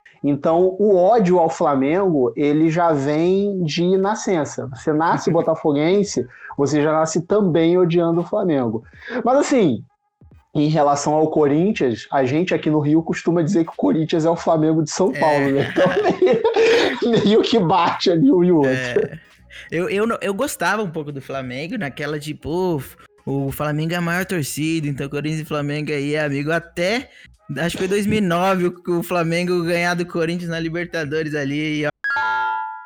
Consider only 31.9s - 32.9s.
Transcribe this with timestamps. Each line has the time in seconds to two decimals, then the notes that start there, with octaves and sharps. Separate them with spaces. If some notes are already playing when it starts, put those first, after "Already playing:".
32.04 G#6
32.10 F6
32.16 A5
32.22 B5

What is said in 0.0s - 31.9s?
Então, o ódio ao Flamengo, ele já vem de nascença. Você nasce botafoguense, você já nasce também odiando o Flamengo. Mas assim, em relação ao Corinthians, a gente aqui no Rio costuma dizer que o Corinthians é o Flamengo de São Paulo, né? Então meio, meio que bate ali um e o outro. É. Eu, eu, eu gostava um pouco do Flamengo, naquela de, pô, o Flamengo é a maior torcida, então Corinthians e Flamengo aí é amigo até. Acho que foi 2009 o, o Flamengo ganhar do Corinthians na Libertadores ali, e o